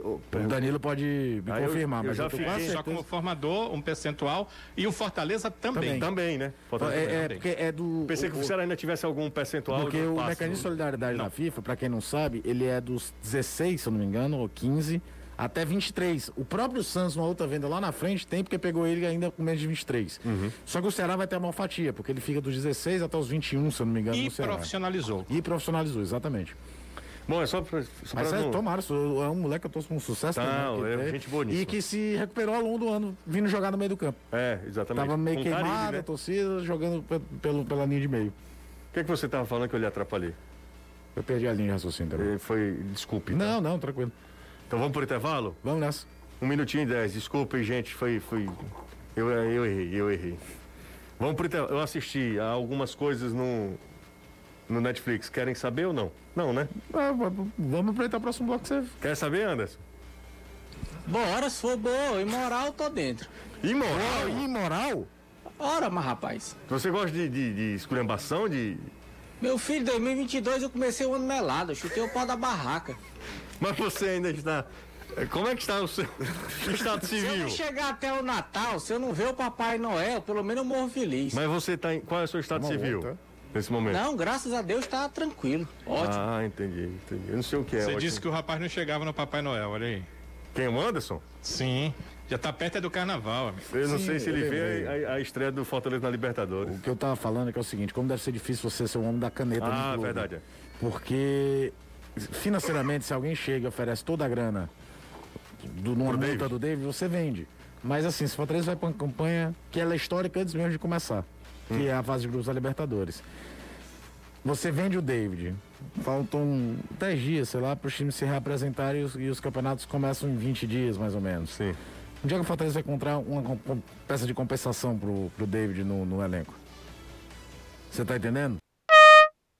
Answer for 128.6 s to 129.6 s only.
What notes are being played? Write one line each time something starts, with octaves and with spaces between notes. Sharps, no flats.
D#5